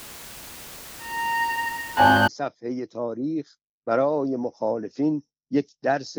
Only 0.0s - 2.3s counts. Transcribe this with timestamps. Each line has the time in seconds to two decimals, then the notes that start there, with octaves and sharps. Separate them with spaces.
1.04 A#5
1.97 G#1 G#5 A5 F#6 G6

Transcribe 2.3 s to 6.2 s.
صفحه تاریخ برای مخالفین یک درس